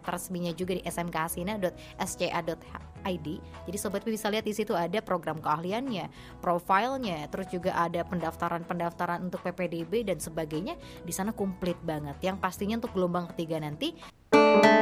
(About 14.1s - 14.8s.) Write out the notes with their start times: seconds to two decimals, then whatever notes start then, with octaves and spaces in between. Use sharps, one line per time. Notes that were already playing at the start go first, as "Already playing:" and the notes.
14.32 A3 D4
14.54 G#3
14.63 A3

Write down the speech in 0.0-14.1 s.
resminya juga di smkhasina.sca.id. Jadi Sobat Pi bisa lihat di situ ada program keahliannya, profilnya, terus juga ada pendaftaran-pendaftaran untuk PPDB dan sebagainya. Di sana komplit banget. Yang pastinya untuk gelombang ketiga nanti